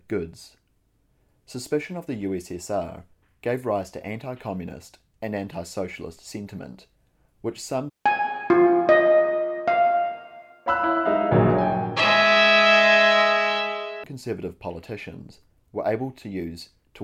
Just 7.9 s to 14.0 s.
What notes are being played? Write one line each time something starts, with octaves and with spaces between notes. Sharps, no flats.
G#5
F4
D#5
F5
C#5 F5 B5 E6 F#6
E4
G#3 D#4 E5 F5
D#1 A#1 A#2 F#3
G5 G#5
G#3 E5